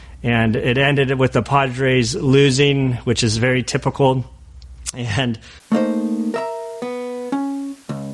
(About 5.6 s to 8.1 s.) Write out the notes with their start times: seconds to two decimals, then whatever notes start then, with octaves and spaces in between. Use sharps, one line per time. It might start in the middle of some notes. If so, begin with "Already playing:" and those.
5.72 A3 A#3 D#4 C5
6.34 A#4 E5 A#5
6.82 B3
7.32 C#4
7.89 C#2